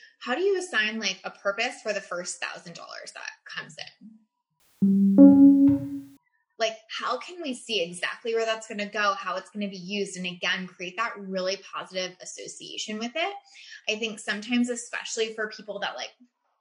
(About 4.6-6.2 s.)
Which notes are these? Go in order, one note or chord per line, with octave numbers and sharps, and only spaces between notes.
G3
C#4